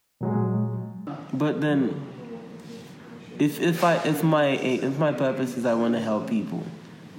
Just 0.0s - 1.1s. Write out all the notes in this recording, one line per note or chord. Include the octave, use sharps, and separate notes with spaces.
A#2 F#3 G#3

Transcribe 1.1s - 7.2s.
But then, if if I if my if my purpose is I want to help people,